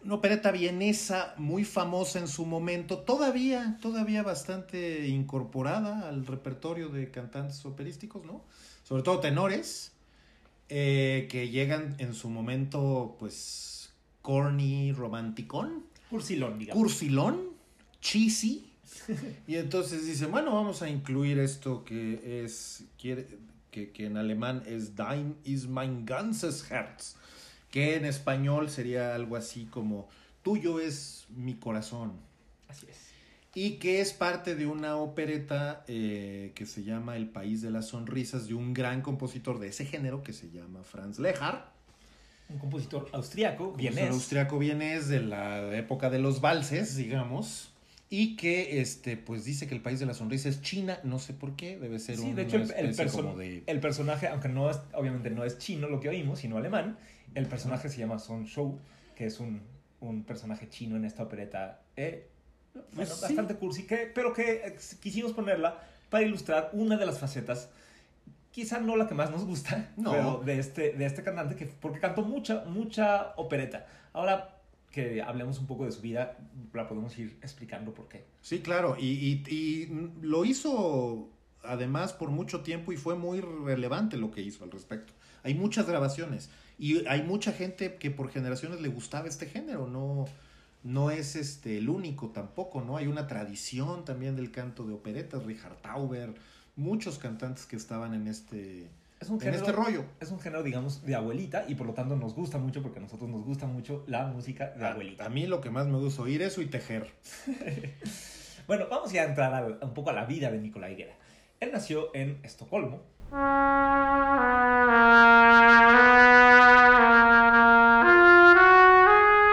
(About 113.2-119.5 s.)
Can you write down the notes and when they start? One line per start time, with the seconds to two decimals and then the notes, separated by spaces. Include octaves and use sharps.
113.34 C#4
114.38 B3
114.90 A#3
115.94 B3
116.99 A#3
117.51 A#3
118.03 F4
118.55 F#4
119.07 G#4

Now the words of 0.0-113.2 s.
Una opereta vienesa muy famosa en su momento, todavía, todavía bastante incorporada al repertorio de cantantes operísticos, ¿no? Sobre todo tenores, eh, que llegan en su momento, pues, corny, romanticón, Cursilón, digamos. cursilón, cheesy. Y entonces dicen, bueno, vamos a incluir esto que es, quiere, que, que en alemán es Dein ist mein ganzes Herz, que en español sería algo así como, tuyo es mi corazón. Así es. Y que es parte de una opereta eh, que se llama El País de las Sonrisas, de un gran compositor de ese género que se llama Franz Lehár. Un compositor austriaco, vienés. vienés. austriaco vienés de la época de los valses, digamos. Y que este, pues dice que el país de la sonrisa es China, no sé por qué, debe ser Sí, una de hecho, el, perso- de. el personaje, aunque no es, obviamente no es chino lo que oímos, sino alemán, el personaje se llama Son Shou, que es un, un personaje chino en esta opereta. eh, bueno, Pues sí. bastante cursi, que, pero que eh, quisimos ponerla para ilustrar una de las facetas quizá no la que más nos gusta, No. pero de este, de este cantante, que, porque cantó mucha, mucha opereta. Ahora que hablemos un poco de su vida, la podemos ir explicando por qué. Sí, claro, y, lo hizo además por mucho tiempo y fue muy relevante lo que hizo al respecto. Hay muchas grabaciones y hay mucha gente que por generaciones le gustaba este género, no, no es este el único tampoco, ¿no? Hay una tradición también del canto de operetas, Richard Tauber, muchos cantantes que estaban en este, Es un en este rollo. Es un género, digamos, de abuelita y por lo tanto nos gusta mucho porque a nosotros nos gusta mucho la música de A, abuelita. a mí lo que más me gusta oír eso y tejer. Bueno, vamos ya a entrar un poco a la vida de Nicolai Guerra. Él nació en Estocolmo,